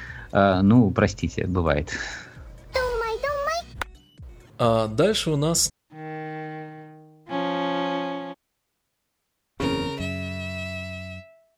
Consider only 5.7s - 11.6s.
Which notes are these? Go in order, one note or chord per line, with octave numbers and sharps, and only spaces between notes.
D#3
F3 C#4
F#1 E2 C#3 C4 A#4
F#2 E5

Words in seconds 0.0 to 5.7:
Э, ну, простите, бывает. А дальше у нас